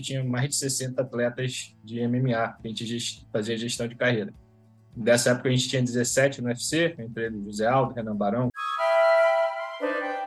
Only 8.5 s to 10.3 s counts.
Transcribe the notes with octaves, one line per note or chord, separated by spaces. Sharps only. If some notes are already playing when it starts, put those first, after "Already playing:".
C#6 D#6 E6 G#6
E5 G5 B5 F6
C6
D4 D#4 B4 C5
G5